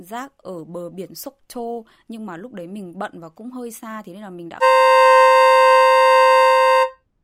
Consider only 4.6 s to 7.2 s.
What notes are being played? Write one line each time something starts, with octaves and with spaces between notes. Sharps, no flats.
C5 A#5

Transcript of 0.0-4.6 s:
rác ở bờ biển Sokcho nhưng mà lúc đấy mình bận và cũng hơi xa thế nên là mình đã